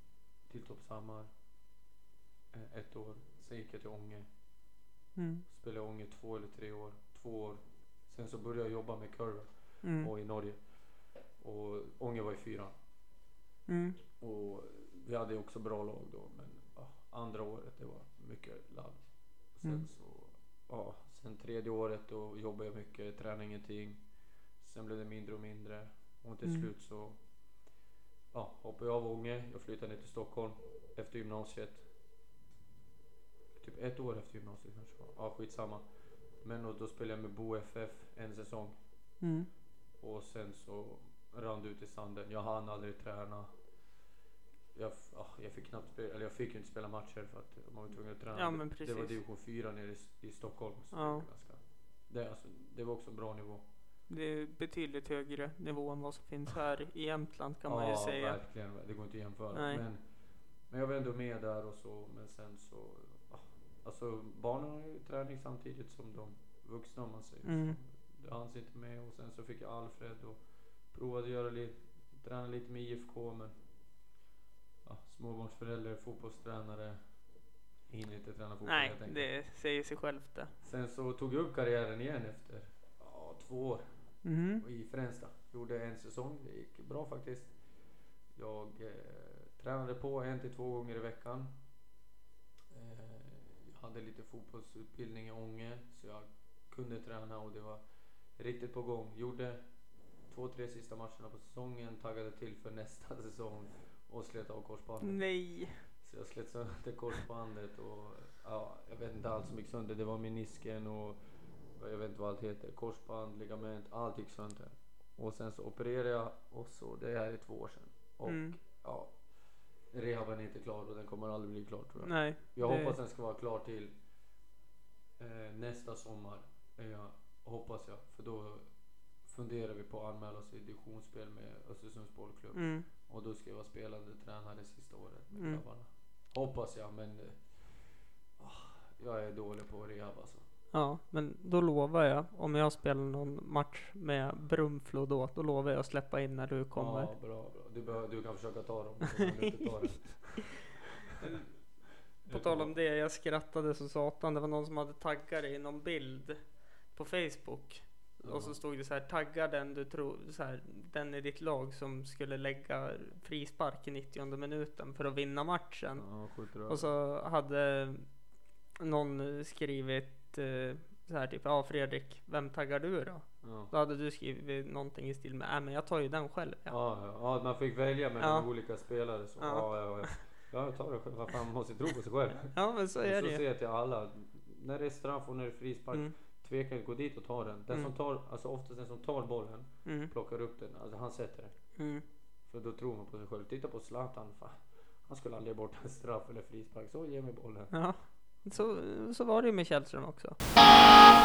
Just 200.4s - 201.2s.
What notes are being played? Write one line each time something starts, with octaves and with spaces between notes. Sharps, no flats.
A#3 G#4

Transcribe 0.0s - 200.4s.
till Toppshammar. Eh, ett år. Sen gick jag till Ånge. Mm. Spelade i Ånge två eller tre år. Två år. Sen så började jag jobba med curve Mm. och i Norge. Och Ånge var i fyran. Mm. Och vi hade också bra lag då. Men ja, andra året det var mycket ladd. Sen Mm. så, ja, sen tredje året då jobbade jag mycket, tränade ingenting. Sen blev det mindre och mindre. Och till Mm. slut så ja, hoppade jag av Ånge. Jag flyttade ner till Stockholm efter gymnasiet. Typ ett år efter gymnasiet kanske. Ja, skitsamma. Men då, då spelade jag med Bo FF en säsong. Mm. Och sen så rann det ut i sanden. Jag hann aldrig träna. Jag, ja, jag fick knappt spela, eller jag fick ju inte spela matcher för att man var tvungen att träna. Ja, men Det var precis. division 4 nere i, i Stockholm. Så Ja. det, var ganska, det, alltså, det var också en bra nivå. Det är betydligt högre nivå än vad som finns här i Jämtland kan man ju ja, säga. verkligen. Det går inte att jämföra. Nej. Men, men jag var ändå med där och så. Men sen så... Alltså barnen har ju träning samtidigt som de vuxna om man säger Mm. så. Det hanns inte med och sen så fick jag Alfred och provade göra lite, träna lite med IFK men ja, småbarnsförälder, fotbollstränare, hinner inte träna fotboll Nej, helt enkelt. det säger sig självt det. Sen så tog jag upp karriären igen efter ja, två år Mhm. i Fränsta. Gjorde en säsong, det gick bra faktiskt. Jag eh, tränade på en till två gånger i veckan. Hade lite fotbollsutbildning i Ånge så jag kunde träna och det var riktigt på gång. Gjorde två, tre sista matcherna på säsongen, taggade till för nästa säsong och slet av korsbandet. Nej. Så jag slet sönder korsbandet och ja, jag vet inte allt som gick sönder. Det var menisken och jag vet inte vad allt heter. Korsband, ligament, allt gick sönder. Och sen så opererade jag och så, det här är två år sedan. Och Mm. ja, rehaben är inte klar och den kommer aldrig bli klar tror jag. Nej. Jag det- hoppas den ska vara klar till eh, nästa sommar. Eh, Jag hoppas jag, för då funderar vi på att anmäla oss i divisionsspel med Östersunds bollklubb. Mm. Och då ska jag vara spelande tränare sista året med Mm. grabbarna. Hoppas jag, men eh, ah, jag är dålig på rehab alltså. Ja, men då lovar jag om jag spelar någon match med Brunflo då, då lovar jag att släppa in när du kommer. Ja, bra, bra. Du, behöver, du kan försöka ta dem. ta. På tal om det, jag skrattade så satan. Det var någon som hade taggat dig i någon bild på Facebook. Och så Ja. stod det så här, tagga den du tror, så här, den i ditt lag som skulle lägga frispark i 90 minuten för att vinna matchen. Ja. Och så hade någon skrivit eh, så här typ, ja Fredrik, vem taggar du då? Ja. Då hade du skrivit någonting i stil med, nej men jag tar ju den själv. Ja. Ja, ja, man fick välja mellan Ja. olika spelare. Så. Ja. Ja. Ja, ja, ja. jag tar det själv. Vad fan, man måste tro på sig själv. Ja men så är så det ju. säger jag till alla. När det är straff och när det är frispark. Mm, Tveka inte, gå dit och ta den. Den Mm. som tar, alltså oftast den som tar bollen, mm, plockar upp den. Alltså han sätter den. mm. För då tror man på sig själv. Titta på Zlatan. Fan. Han skulle aldrig ge bort en straff eller frispark. Så ge mig bollen. Ja, så, så var det ju med Källström också.